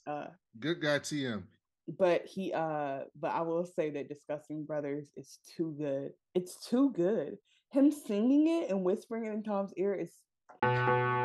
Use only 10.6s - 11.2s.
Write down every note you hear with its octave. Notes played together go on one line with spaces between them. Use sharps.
B2
B2